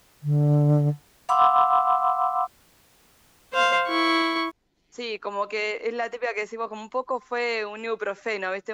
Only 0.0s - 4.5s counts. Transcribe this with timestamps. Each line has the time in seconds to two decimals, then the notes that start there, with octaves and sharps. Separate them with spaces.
0.23 D3
1.29 F5 F#5 B5 C6 D6 E6
3.53 C5 F5
3.87 E4 C#6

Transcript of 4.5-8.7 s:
Sí, como que es la típica que decimos, como un poco fue un ibuprofeno, ¿viste?